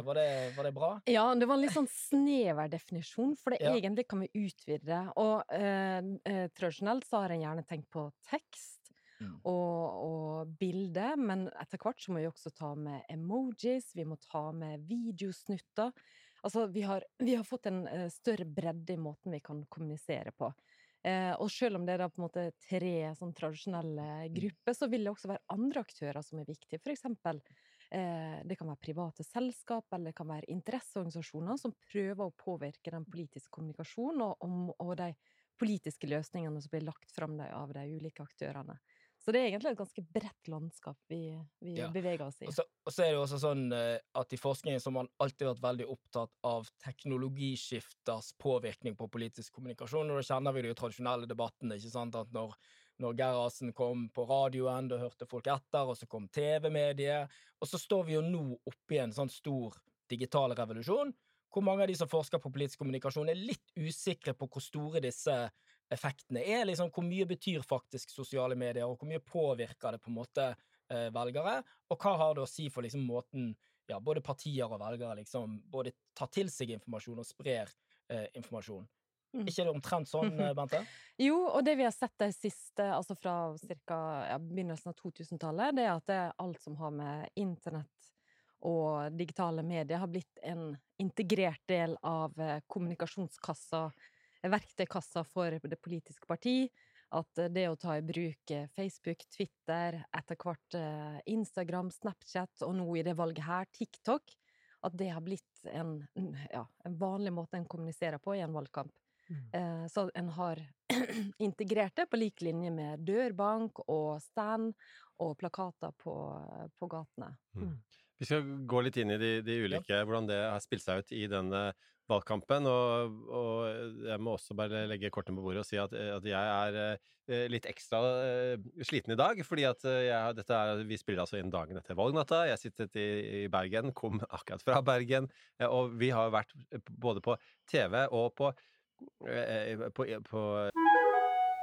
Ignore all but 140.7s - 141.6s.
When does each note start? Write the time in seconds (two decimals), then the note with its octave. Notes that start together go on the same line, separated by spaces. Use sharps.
140.76 E4
140.85 G#5
140.94 B4
141.04 G#4
141.13 F#5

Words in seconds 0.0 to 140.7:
Var det, var det bra? Ja, det var en litt sånn snever definisjon, for det Ja. egentlig kan vi utvide. Og eh, eh, tradisjonelt så har en gjerne tenkt på tekst Mm. og, og bilde, men etter hvert så må vi også ta med emojis, vi må ta med videosnutter. Altså, vi har, vi har fått en eh, større bredde i måten vi kan kommunisere på. Eh, og selv om det er på en måte tre sånn tradisjonelle grupper, så vil det også være andre aktører som er viktige. For eksempel det kan være private selskap, eller det kan være interesseorganisasjoner som prøver å påvirke den politiske kommunikasjonen og, om- og de politiske løsningene som blir lagt fram av de ulike aktørene. Så det er egentlig et ganske bredt landskap vi, vi Ja. beveger oss i. Og så, og så er det jo også sånn eh, at i forskningen så har man alltid vært veldig opptatt av teknologiskifters påvirkning på politisk kommunikasjon, og da kjenner vi de jo tradisjonelle debattene, ikke sant, at når, når Gerhardsen kom på radioen, da hørte folk etter, og så kom TV-mediet, og så står vi jo nå oppe i en sånn stor digital revolusjon, hvor mange av de som forsker på politisk kommunikasjon er litt usikre på hvor store disse effektene er, liksom hvor mye betyr faktisk sosiale medier, og hvor mye påvirker det på en måte eh, velgere, og hva har det å si for liksom måten ja, både partier og velgere liksom både tar til seg informasjon og sprer eh, informasjon. Mm. ikke det omtrent sånn, eh, Bente? Jo, og det vi har sett de siste, altså fra cirka, ja, begynnelsen av 2000-tallet, det er at det er alt som har med internett og digitale medier, har blitt en integrert del av eh, kommunikasjonskassa, verktøykassa for det politiske parti. At eh, det å ta i bruk Facebook, Twitter, etter hvert Instagram, Snapchat, og nå i det valget her, TikTok, at det har blitt en, ja, en vanlig måte en kommuniserer på i en valgkamp. Eh, Så en har integrert det på lik linje med dørbank og stand og plakater på, på gatene. Mm. Vi skal gå litt inn i de, de ulike, ja. hvordan det har spilt seg ut i denne valgkampen. Og, og, jeg må også bare legge kortene på bordet og si at, at jeg er uh, litt ekstra uh, sliten i dag. fordi at jeg, dette er, vi spiller altså inn dagen etter valgnatta. Jeg sittet i, i Bergen, kom akkurat fra Bergen. og vi har vært både på TV og på Eh, på, på,